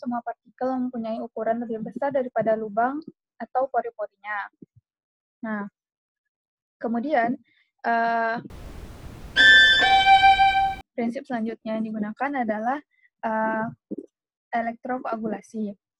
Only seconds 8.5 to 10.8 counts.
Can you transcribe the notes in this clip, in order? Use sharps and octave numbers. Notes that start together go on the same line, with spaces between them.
G6 A6
G5